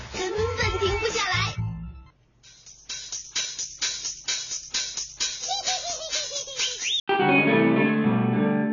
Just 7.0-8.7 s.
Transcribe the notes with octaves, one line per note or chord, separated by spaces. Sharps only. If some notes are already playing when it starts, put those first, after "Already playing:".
G4
D3 G3 F#4
C#4
G#3
C3 E3 G3 A3
D3 F3 G#3 A3
B2 G3
D3 G3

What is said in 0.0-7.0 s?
根本停不下来。